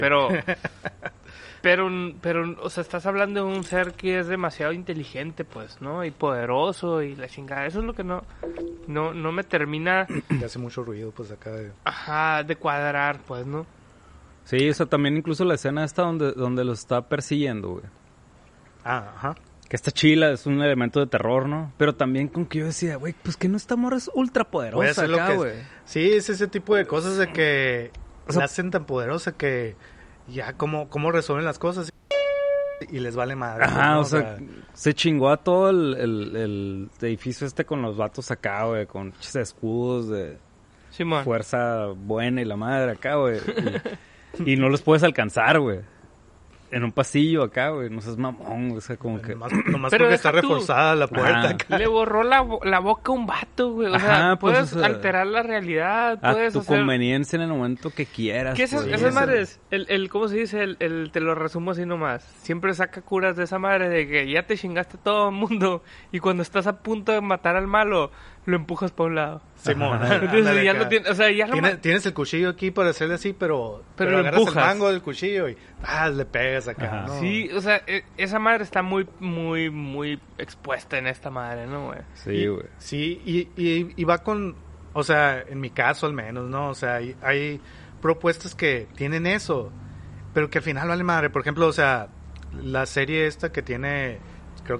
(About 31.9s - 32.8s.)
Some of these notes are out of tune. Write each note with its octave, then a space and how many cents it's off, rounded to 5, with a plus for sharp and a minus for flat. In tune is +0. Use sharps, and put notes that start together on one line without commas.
C#5 +40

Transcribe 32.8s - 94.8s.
y les vale madre. Ajá, ¿no? o sea, se chingó a todo el, el, el edificio este con los vatos acá, güey, con escudos de fuerza buena y la madre acá, güey. Y, y no los puedes alcanzar, güey. En un pasillo acá, güey. No seas mamón. O sea, como que... Nomás, nomás Pero porque está tú. reforzada la puerta. Ajá. acá. Le borró la, bo- la boca a un vato, güey. O Ajá, sea, pues, puedes o sea, alterar la realidad, A puedes tu hacer... conveniencia en el momento que quieras. Que esas, esas madres, el, el, ¿cómo se dice? El, el- te lo resumo así nomás. Siempre saca curas de esa madre de que ya te chingaste todo el mundo y cuando estás a punto de matar al malo, lo empujas para un lado. Simón. Ajá. Entonces ándale ya no tiene, o sea, ya lo Tienes, tienes el cuchillo aquí para hacerle así, pero, Pero pero, lo agarras empujas. el mango del cuchillo y ah, le pegas acá. Sí, o sea, e- esa madre está muy, muy, muy expuesta en esta madre, ¿no, güey? Sí, güey. Sí, y, y, y va con, o sea, en mi caso al menos, ¿no? O sea, hay, hay propuestas que tienen eso, pero que al final vale madre. Por ejemplo, o sea, la serie esta que tiene, creo